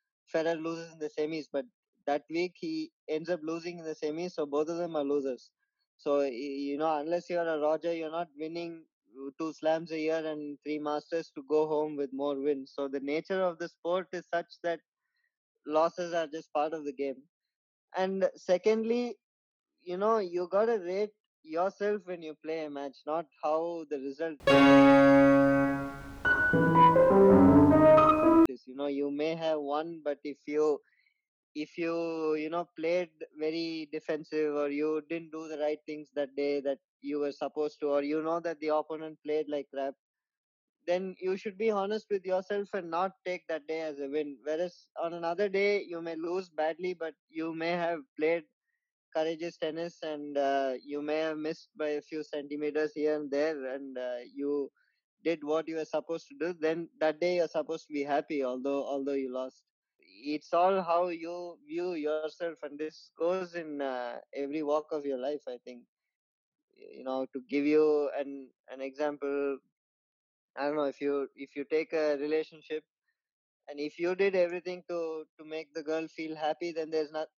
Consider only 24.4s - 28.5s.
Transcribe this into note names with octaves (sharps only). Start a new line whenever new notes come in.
C#3 C#5
F#6
E3
B5
C5
G3
F#2
D3
D#4
D#6
E4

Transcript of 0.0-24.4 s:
Federer loses in the semis, but that week he ends up losing in the semis. So both of them are losers. So you know, unless you're a Roger, you're not winning two slams a year and three masters to go home with more wins. So the nature of the sport is such that losses are just part of the game. And secondly, you know, you gotta rate yourself when you play a match, not how the result